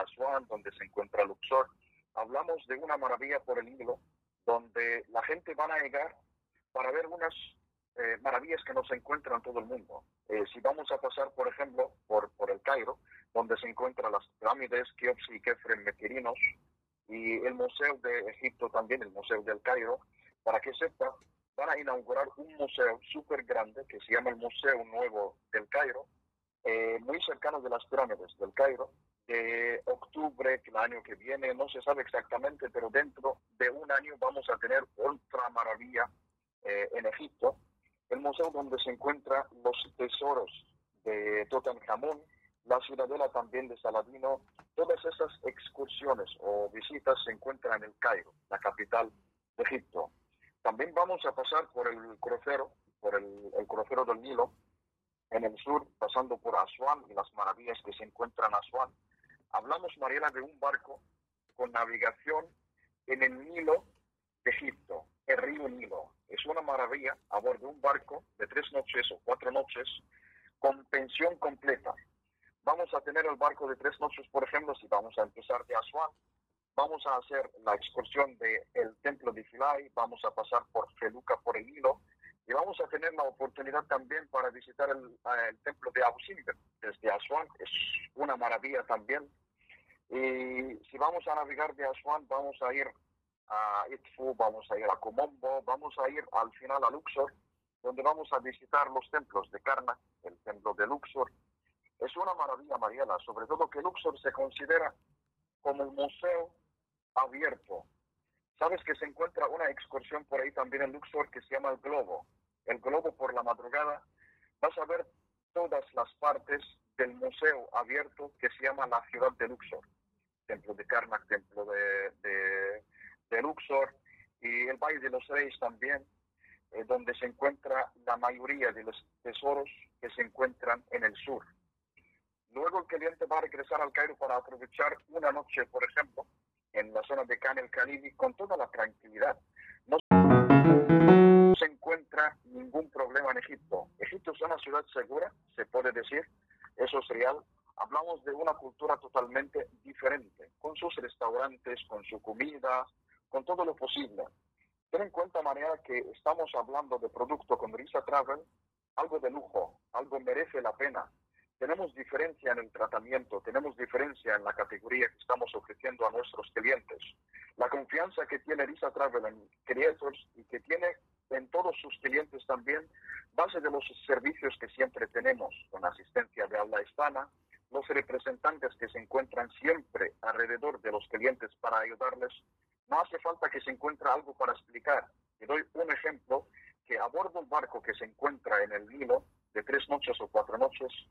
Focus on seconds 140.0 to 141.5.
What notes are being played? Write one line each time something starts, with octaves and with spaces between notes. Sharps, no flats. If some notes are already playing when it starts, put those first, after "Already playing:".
F#2
C#3
B2
C#3
E3
D3
E3
E3
F#3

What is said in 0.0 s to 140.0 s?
Asuán, donde se encuentra Luxor, hablamos de una maravilla por el Nilo, donde la gente va a llegar para ver unas eh, maravillas que no se encuentran en todo el mundo. Eh, si vamos a pasar, por ejemplo, por, por el Cairo, donde se encuentran las pirámides Keops y Kefren Mequirinos, y el Museo de Egipto también, el Museo del Cairo, para que sepa, van a inaugurar un museo súper grande que se llama el Museo Nuevo del Cairo, eh, muy cercano de las pirámides del Cairo, octubre, el año que viene, no se sabe exactamente, pero dentro de un año vamos a tener otra maravilla eh, en Egipto, el museo donde se encuentran los tesoros de Tutankamón, la ciudadela también de Saladino, todas esas excursiones o visitas se encuentran en el Cairo, la capital de Egipto. También vamos a pasar por el crucero, por el, el crucero del Nilo, en el sur, pasando por Asuán y las maravillas que se encuentran en Asuán Hablamos, Mariela, de un barco con navegación en el Nilo de Egipto, el río Nilo. Es una maravilla a bordo de un barco de tres noches o cuatro noches con pensión completa. Vamos a tener el barco de tres noches, por ejemplo, si vamos a empezar de Asuán. Vamos a hacer la excursión del el templo de Filay, vamos a pasar por Feluca, por el Hilo, y vamos a tener la oportunidad también para visitar el, el templo de Abu Simbel desde Asuán. Es una maravilla también. Y si vamos a navegar de Asuán, vamos a ir a Itfu, vamos a ir a Comombo, vamos a ir al final a Luxor, donde vamos a visitar los templos de Karnak, el templo de Luxor. Es una maravilla, Mariela, sobre todo que Luxor se considera como un museo abierto. Sabes que se encuentra una excursión por ahí también en Luxor que se llama el Globo. El Globo por la madrugada. Vas a ver todas las partes del museo abierto que se llama la ciudad de Luxor. Templo de Karnak, templo de, Luxor y el Valle de los Reyes también, eh, donde se encuentra la mayoría de los tesoros que se encuentran en el sur. Luego el cliente va a regresar al Cairo para aprovechar una noche, por ejemplo, en la zona de Khan el Khalili con toda la tranquilidad. No